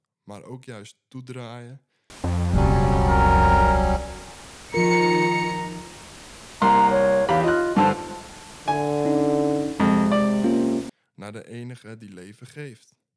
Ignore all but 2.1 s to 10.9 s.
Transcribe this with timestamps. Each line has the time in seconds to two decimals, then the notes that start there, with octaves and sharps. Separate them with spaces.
2.24 F2
2.53 D#1 C2 F#3 G3 C#4
3.10 A#4
4.74 D#3 F3 F4 A#4 A#5 C#7
6.62 C2 A#3 A#5 C6
6.91 C#5
7.29 E2 G4 F5 B5
7.44 F4 D#5 F#6
7.76 G2 D3 C5 A5
8.68 D3 G#5
9.05 C#4 D#4
9.80 F2 C3 G#3
10.12 D5
10.44 A#3 C#4 F4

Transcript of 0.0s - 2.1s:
maar ook juist toedraaien